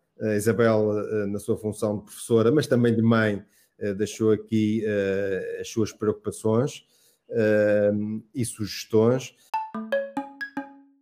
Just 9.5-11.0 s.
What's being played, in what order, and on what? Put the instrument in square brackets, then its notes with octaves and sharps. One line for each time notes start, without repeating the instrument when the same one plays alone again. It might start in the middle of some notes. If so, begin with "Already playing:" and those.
[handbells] A5
A3
C#5
C#4
G#6
C#4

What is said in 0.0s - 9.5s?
a Isabel, eh, na sua função de professora, mas também de mãe, eh, deixou aqui eh, as suas preocupações e sugestões.